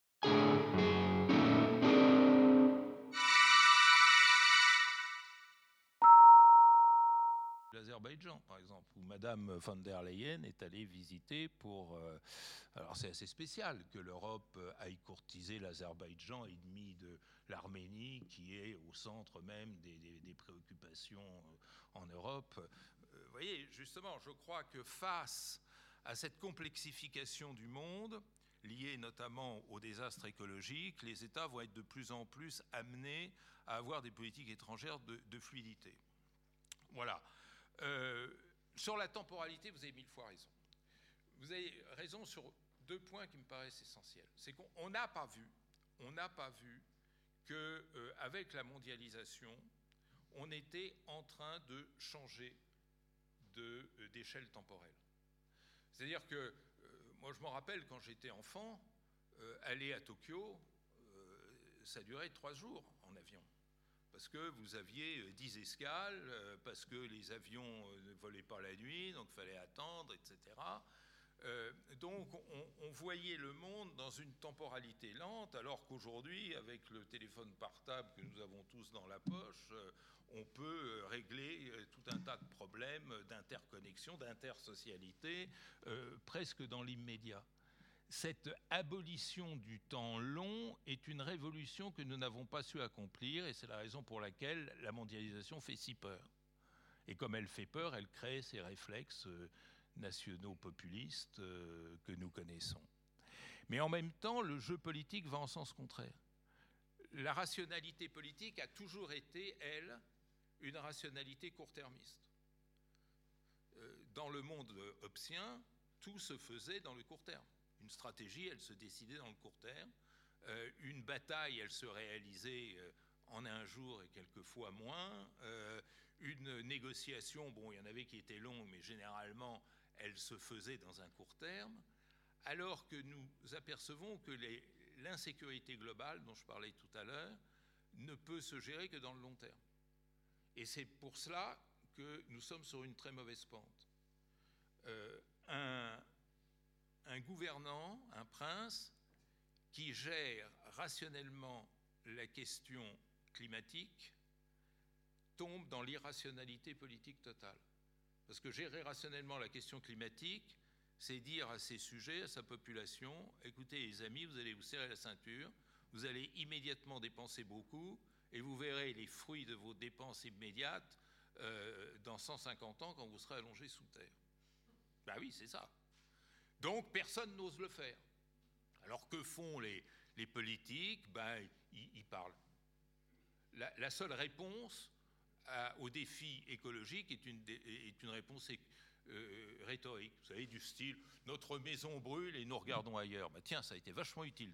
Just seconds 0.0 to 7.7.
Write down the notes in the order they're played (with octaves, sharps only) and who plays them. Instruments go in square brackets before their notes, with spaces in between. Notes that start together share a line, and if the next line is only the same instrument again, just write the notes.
[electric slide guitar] A2 D3 G#4 G#5
F#2 G#4
A#2 F3 A3 A#3 C#4 D#4
C4 D4 F4 G#4 A#4
[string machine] B5 D6 E6 F#6 A#6 C#7
[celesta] A#5 E6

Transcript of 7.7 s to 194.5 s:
l'Azerbaïdjan, par exemple, où Madame von der Leyen est allée visiter pour... alors c'est assez spécial que l'Europe aille courtiser l'Azerbaïdjan, ennemi de l'Arménie, qui est au centre même des, des préoccupations en Europe. Vous voyez, justement, je crois que face à cette complexification du monde, liée notamment au désastre écologique, les États vont être de plus en plus amenés à avoir des politiques étrangères de, fluidité. Voilà. Euh, sur la temporalité, vous avez mille fois raison. vous avez raison sur deux points qui me paraissent essentiels. C'est qu'on n'a pas vu, on n'a pas vu que euh, avec la mondialisation, on était en train de changer euh, d'échelle temporelle. C'est-à-dire que je me rappelle quand j'étais enfant, aller à Tokyo, ça durait trois jours en avion parce que vous aviez dix escales, parce que les avions ne volaient pas la nuit, donc il fallait attendre, etc. Euh, donc on, voyait le monde dans une temporalité lente, alors qu'aujourd'hui, avec le téléphone portable que nous avons tous dans la poche, euh, on peut euh, régler tout un tas de problèmes d'interconnexion, d'intersocialité, presque dans l'immédiat. Cette abolition du temps long est une révolution que nous n'avons pas su accomplir, et c'est la raison pour laquelle la mondialisation fait si peur. Et comme elle fait peur, elle crée ces réflexes nationaux populistes euh, que nous connaissons. Mais en même temps, le jeu politique va en sens contraire. La rationalité politique a toujours été, elle, une rationalité court-termiste. Euh, dans le monde hobbesien, tout se faisait dans le court terme. Une stratégie, elle se décidait dans le court terme. Euh, une bataille, elle se réalisait en un jour et quelquefois moins. une négociation, bon, il y en avait qui étaient longues, mais généralement, elle se faisait dans un court terme, alors que nous apercevons que l'insécurité globale dont je parlais tout à l'heure ne peut se gérer que dans le long terme. Et c'est pour cela que nous sommes sur une très mauvaise pente. Euh, un, un gouvernant, un prince, qui gère rationnellement la question climatique tombe dans l'irrationalité politique totale. Parce que gérer rationnellement la question climatique, c'est dire à ces sujets, à sa population, écoutez les amis, vous allez vous serrer la ceinture, vous allez immédiatement dépenser beaucoup, et vous verrez les fruits de vos dépenses immédiates euh, dans 150 ans quand vous serez allongé sous terre. Ben oui, c'est ça. Donc personne n'ose le faire. Alors que font les, les politiques? Ben, ils, parlent. La, seule réponse, au défi écologique est une, est une réponse euh, rhétorique, vous savez, du style notre maison brûle et nous regardons ailleurs. Bah, tiens, ça a été vachement utile